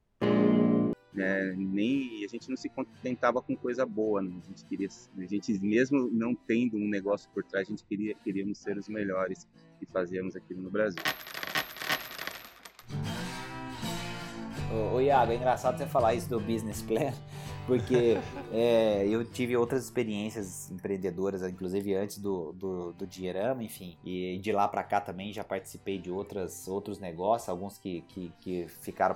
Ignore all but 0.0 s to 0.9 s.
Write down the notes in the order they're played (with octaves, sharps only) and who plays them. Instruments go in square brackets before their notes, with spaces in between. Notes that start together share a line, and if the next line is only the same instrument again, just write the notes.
[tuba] A#1 [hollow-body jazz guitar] A#2 G#3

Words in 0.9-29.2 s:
Né? Nem a gente não se contentava com coisa boa, né? a gente queria, a gente mesmo não tendo um negócio por trás, a gente queria queríamos ser os melhores que fazíamos aquilo no Brasil. Ô Iago, é engraçado você falar isso do business plan, porque é, eu tive outras experiências empreendedoras, inclusive antes do, do, do Dinheirama, enfim, e de lá para cá também já participei de outras, outros negócios, alguns que, que, que, ficaram